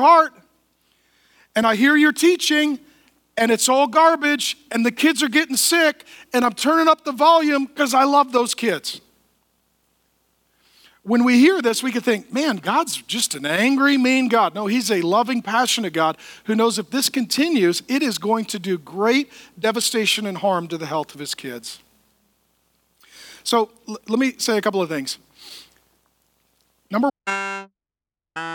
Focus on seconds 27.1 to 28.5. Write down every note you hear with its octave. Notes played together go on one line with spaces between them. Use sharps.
G3
E3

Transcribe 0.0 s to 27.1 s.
heart and I hear your teaching and it's all garbage and the kids are getting sick and I'm turning up the volume because I love those kids. When we hear this, we could think, man, God's just an angry, mean God. No, He's a loving, passionate God who knows if this continues, it is going to do great devastation and harm to the health of His kids. So l- let me say a couple of things. Number